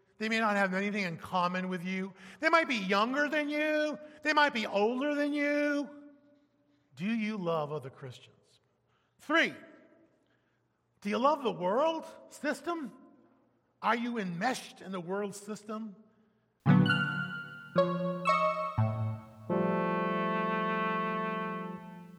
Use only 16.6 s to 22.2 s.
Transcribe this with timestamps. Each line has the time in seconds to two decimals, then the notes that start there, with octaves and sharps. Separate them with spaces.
16.66 A#2 D3 F#3 B3
16.86 F6 F#6
17.76 F3 C#5
18.25 D#5 C#6 E6
18.78 A2
19.50 F3 G3 A3